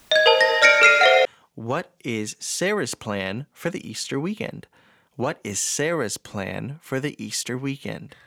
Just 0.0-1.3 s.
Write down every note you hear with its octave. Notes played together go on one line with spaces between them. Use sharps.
D#5 G#6
A#4 C5 A5
A#6
D5 F6 A#6 C#7 D7
A4 F6 C7 D#7
C5 E5 F#5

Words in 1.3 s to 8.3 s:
What is Sarah's plan for the Easter weekend? What is Sarah's plan for the Easter weekend?